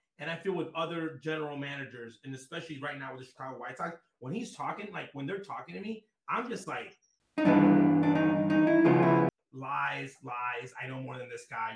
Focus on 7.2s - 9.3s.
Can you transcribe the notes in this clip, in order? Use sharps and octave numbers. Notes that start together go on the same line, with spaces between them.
D#4
G2 E3 G3 B3 D4
D4
D#4
D#4
E4
C#2 C#3 F3 G#3 B3 F4
E4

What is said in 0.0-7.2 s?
And I feel with other general managers, and especially right now with the Chicago White Sox, when he's talking, like when they're talking to me, I'm just like,